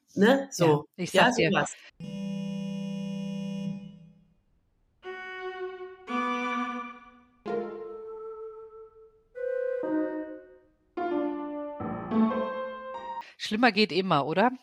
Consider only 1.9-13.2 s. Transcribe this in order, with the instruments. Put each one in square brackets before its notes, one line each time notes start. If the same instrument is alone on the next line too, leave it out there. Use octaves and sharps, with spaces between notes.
[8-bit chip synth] E3 G3
[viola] F#4
B3 D6
[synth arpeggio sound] G#3 F4 A#4 [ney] A4
[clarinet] B4 [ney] C5
[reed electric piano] D#4 [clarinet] F#4
[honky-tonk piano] F4
D4
A#1
A3
C5
A#5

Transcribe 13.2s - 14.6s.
Schlimmer geht immer, oder?